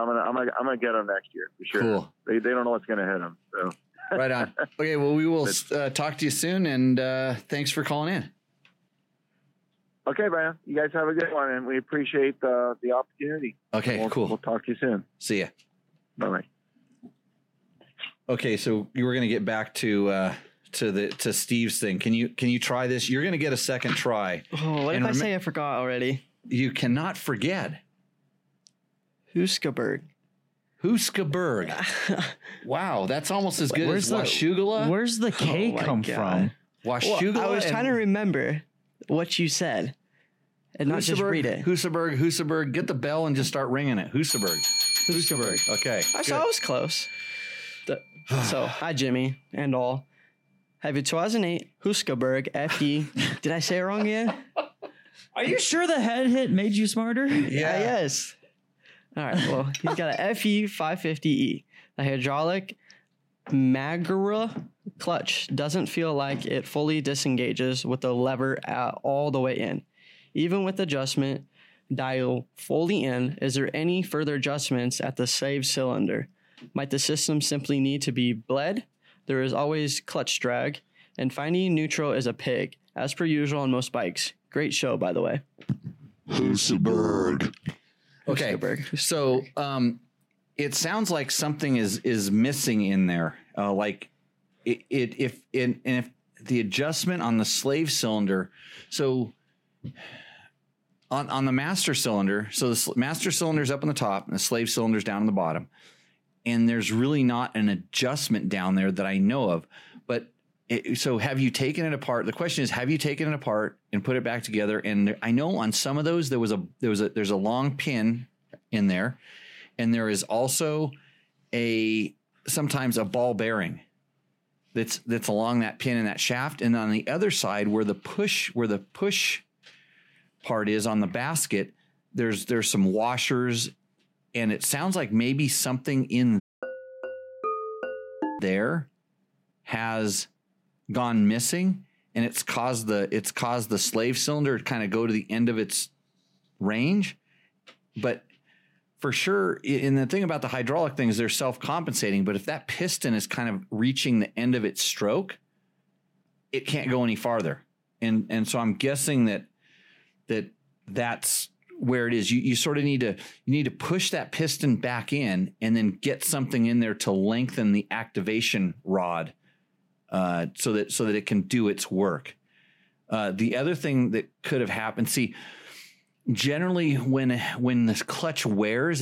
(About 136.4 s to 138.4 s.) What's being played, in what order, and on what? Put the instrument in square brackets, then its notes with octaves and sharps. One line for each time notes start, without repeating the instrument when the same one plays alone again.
[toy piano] C5
C5
A4
C5
D#4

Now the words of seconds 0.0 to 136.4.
I'm gonna I'm gonna I'm gonna get them next year for sure. Cool. They they don't know what's gonna hit them. So Right on. Okay, well, we will uh, talk to you soon, and uh, thanks for calling in. Okay, Brian, you guys have a good one, and we appreciate the the opportunity. Okay, We'll, cool. We'll talk to you soon. See ya. Bye bye. Okay, so you were going to get back to uh, to the to Steve's thing. Can you can you try this? You're going to get a second try. Oh, what And if I remem- say I forgot already? You cannot forget Huskaberg. Huskaberg. wow, that's almost as good Where's as the Washugala. Where's the K Oh come God. from? Well, Washugala. I was and trying to remember what you said and not just Husaberg, read it. Husaberg, Husaberg. Get the bell and just start ringing it. Husaberg. Husaberg. Okay. I good. saw I was close. The- so, hi, Jimmy and all. Have you 2008 Huskaberg FE? Did I say it wrong again? Are you sure the head hit made you smarter? Yeah. Ah, yes. All right. Well, he's got a FE 550E, a hydraulic Magura clutch doesn't feel like it fully disengages with the lever at all the way in. Even with adjustment dial fully in, is there any further adjustments at the slave cylinder? Might the system simply need to be bled? There is always clutch drag, and finding neutral is a pig, as per usual on most bikes. Great show, by the way. Husaberg. Okay. Husaberg. So um, it sounds like something is is missing in there. Uh, like it, it if and if the adjustment on the slave cylinder. So on on the master cylinder, so the sl- master cylinder's up on the top and the slave cylinder's down on the bottom. And there's really not an adjustment down there that I know of. But it, so have you taken it apart? The question is, have you taken it apart and put it back together? And there, I know on some of those there was a there was a there's a long pin in there, and there is also a sometimes a ball bearing that's that's along that pin and that shaft, and on the other side where the push where the push part is on the basket, there's there's some washers, and it sounds like maybe something in